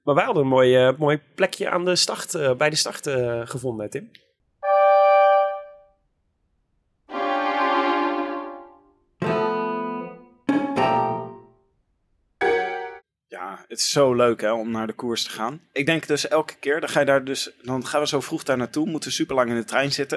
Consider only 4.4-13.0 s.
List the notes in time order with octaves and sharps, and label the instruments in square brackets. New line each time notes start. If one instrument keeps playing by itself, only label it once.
[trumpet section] D5 G5
[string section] C#4 D4 F4 G4
[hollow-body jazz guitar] F3 A3 B3
C#4
B1 A#2 F3 A3 G4 A#5
[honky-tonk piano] F#3 G4 A#4 F#5 G#6 C#7